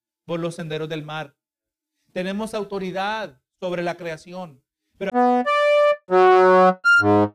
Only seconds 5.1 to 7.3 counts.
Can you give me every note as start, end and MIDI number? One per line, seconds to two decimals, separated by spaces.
5.14 5.41 59
5.46 5.91 74
6.11 6.69 54
6.85 7.00 89
7.00 7.24 44